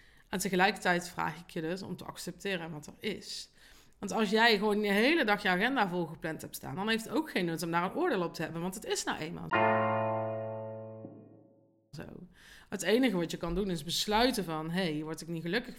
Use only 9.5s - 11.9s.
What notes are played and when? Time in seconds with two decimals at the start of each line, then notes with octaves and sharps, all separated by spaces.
9.51 A2 F4 A#5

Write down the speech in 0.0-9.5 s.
En tegelijkertijd vraag ik je dus om te accepteren wat er is. Want als jij gewoon je hele dag je agenda volgepland hebt staan, dan heeft het ook geen nut om daar een oordeel op te hebben, want het is nou eenmaal